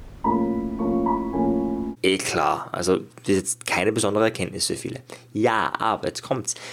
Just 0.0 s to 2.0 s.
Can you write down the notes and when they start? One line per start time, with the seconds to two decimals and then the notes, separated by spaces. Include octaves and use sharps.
0.24 A2 F3 A#3 C#4 B5
0.79 A2 F3 A#3 C#4 C#6
1.06 B5
1.33 A2 F3 A#3 C#4 G#5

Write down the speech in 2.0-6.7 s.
Eh klar. Also, das ist jetzt keine besondere Erkenntnis für viele. Ja, aber jetzt kommt's.